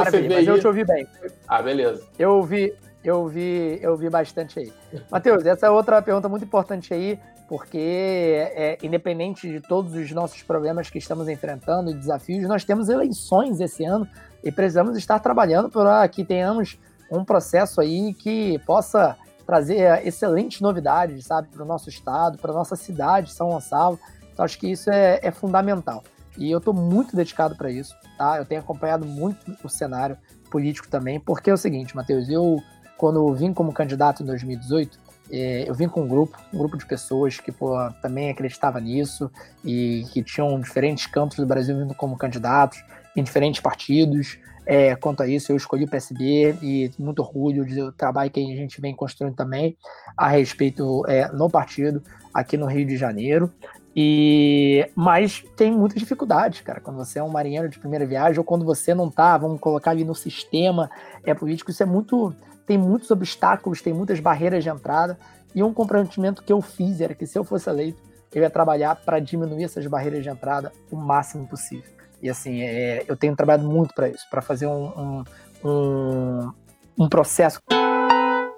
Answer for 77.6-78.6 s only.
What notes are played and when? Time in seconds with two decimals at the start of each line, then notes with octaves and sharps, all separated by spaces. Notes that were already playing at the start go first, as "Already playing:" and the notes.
77.70 C4 A4 B4 F#5 G#5
78.10 A#5